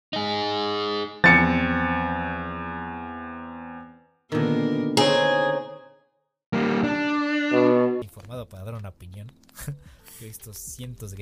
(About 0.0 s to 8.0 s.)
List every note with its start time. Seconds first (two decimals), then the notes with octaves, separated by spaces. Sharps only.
0.13 D#4 G#4
1.24 E2 F3 C4 A6 C#7
4.32 A#2 D3 D#3 B3 A#4
4.97 D3 B3 C4 D#4 G#4 C#5 A#5
6.53 G3 A#3
6.84 D4
7.52 B2